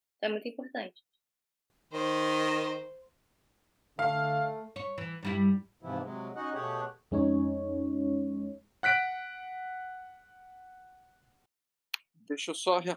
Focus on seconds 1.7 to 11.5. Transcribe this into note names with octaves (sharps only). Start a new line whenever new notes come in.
D#3 C5
D3 A3 F5
C#5
E3
G2 G3 E4
G#2 C3 E3 F3 B3 E4
C3 F#3 G#3
C#4 D#4 F#4 D#5 F#5
B2 A3 G4 G#4 C#5 F#5
F2 G#3 C#4 D#4 C#5
F#5 F#6 B6 D7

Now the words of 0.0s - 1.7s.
Então é muito importante.